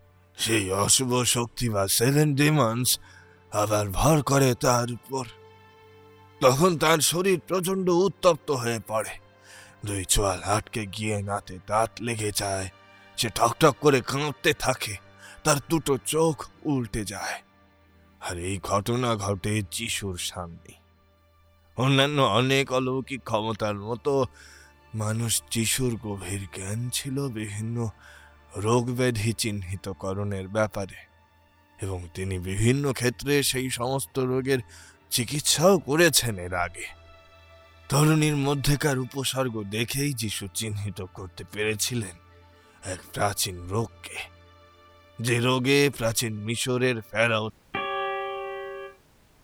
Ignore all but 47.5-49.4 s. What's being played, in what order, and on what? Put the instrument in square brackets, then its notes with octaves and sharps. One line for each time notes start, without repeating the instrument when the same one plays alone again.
[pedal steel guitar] G4 C#5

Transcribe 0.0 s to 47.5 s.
সেই অশুভ শক্তি বা সেভেন ডিমন্স আবার ভর করে তার উপর। তখন তার শরীর প্রচণ্ড উত্তপ্ত হয়ে পড়ে। দুই চোয়াল আটকে গিয়ে নাতে দাঁত লেগে যায়। সে ঠকঠক করে কাঁপতে থাকে। তার দুটো চোখ উল্টে যায়। আর এই ঘটনা ঘটে যিশুর সামনে। অন্যান্য অনেক অলৌকিক ক্ষমতার মতো মানুষ যিশুর গভীর জ্ঞান ছিল, বিভিন্ন রোগ ব্যাধি চিহ্নিতকরণের ব্যাপারে। এবং তিনি বিভিন্ন ক্ষেত্রে সেই সমস্ত রোগের চিকিৎসাও করেছেন এর আগে। তরুণীর মধ্যেকার উপসর্গ দেখেই যিশু চিহ্নিত করতে পেরেছিলেন এক প্রাচীন রোগকে। যে রোগে প্রাচীন মিশরের ফেরাও